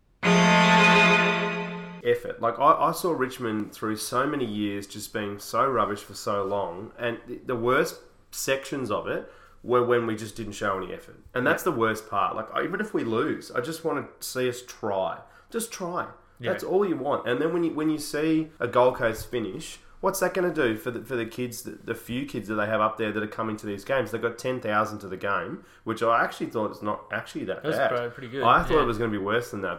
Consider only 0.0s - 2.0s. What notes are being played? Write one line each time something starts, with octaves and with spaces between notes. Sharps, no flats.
F3 G#3 A3 D#6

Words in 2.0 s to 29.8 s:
effort. Like, I, I saw Richmond through so many years just being so rubbish for so long, and the, the worst sections of it were when we just didn't show any effort, and that's the worst part. Like, even if we lose, I just want to see us try. Just try. That's all you want. And then when you when you see a Gold Coast finish, what's that going to do for the, for the kids, the, the few kids that they have up there that are coming to these games? They've got ten thousand to the game, which I actually thought is not actually that That's bad. pretty good, I thought yeah. it was going to be worse than that.